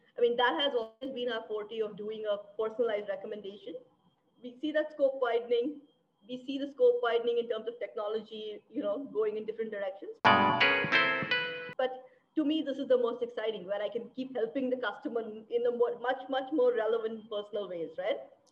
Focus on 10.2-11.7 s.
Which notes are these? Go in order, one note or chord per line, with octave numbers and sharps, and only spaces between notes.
G2 B2 G#3 A4 D5
C#4 G#4 A#4 B4 C#5 F#5
C4 E4 A4 A#4 C5
B4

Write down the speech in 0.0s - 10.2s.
I mean, that has always been our forte of doing a personalized recommendation. We see that scope widening. We see the scope widening in terms of technology, you know, going in different directions.